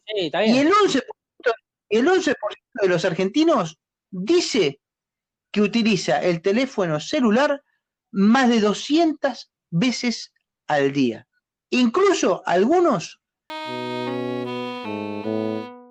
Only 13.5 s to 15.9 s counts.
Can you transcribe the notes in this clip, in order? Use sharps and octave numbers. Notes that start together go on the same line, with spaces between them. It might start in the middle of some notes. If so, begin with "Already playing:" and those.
Already playing: D#4
B2
C#4
B3
G#2 A3
A2 B3